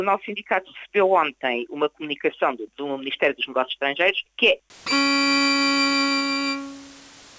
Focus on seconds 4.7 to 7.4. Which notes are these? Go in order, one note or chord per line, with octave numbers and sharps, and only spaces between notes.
C#4 D7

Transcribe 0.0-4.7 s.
nosso sindicato recebeu ontem uma comunicação do, Ministério dos Negócios Estrangeiros que é